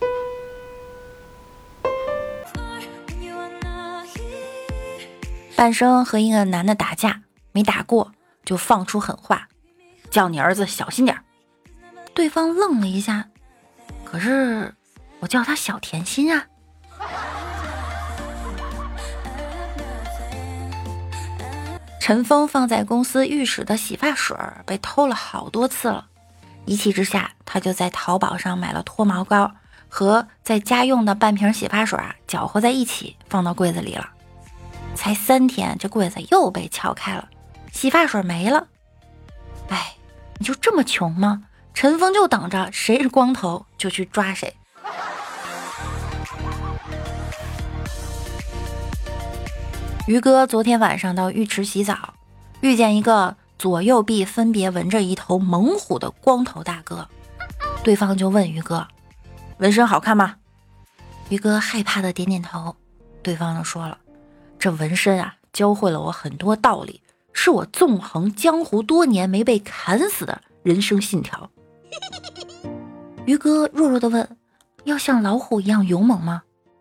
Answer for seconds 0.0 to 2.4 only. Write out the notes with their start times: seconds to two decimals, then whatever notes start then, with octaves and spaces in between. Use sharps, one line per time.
0.02 B4
1.85 C5
2.07 D5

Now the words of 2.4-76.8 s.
半生和一个男的打架，没打过就放出狠话，叫你儿子小心点对方愣了一下，可是我叫他小甜心啊。陈峰放在公司浴室的洗发水被偷了好多次了，一气之下，他就在淘宝上买了脱毛膏和在家用的半瓶洗发水啊，搅和在一起放到柜子里了。才三天，这柜子又被撬开了，洗发水没了。哎，你就这么穷吗？陈峰就等着谁是光头就去抓谁。于哥昨天晚上到浴池洗澡，遇见一个左右臂分别纹着一头猛虎的光头大哥，对方就问于哥：“纹身好看吗？”于哥害怕的点点头，对方就说了：“这纹身啊，教会了我很多道理，是我纵横江湖多年没被砍死的人生信条。”于哥弱弱的问：“要像老虎一样勇猛吗？”